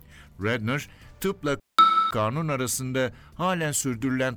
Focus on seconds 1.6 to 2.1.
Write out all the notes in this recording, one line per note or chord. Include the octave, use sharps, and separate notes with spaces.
E6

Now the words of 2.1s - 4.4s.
kanun arasında halen sürdürülen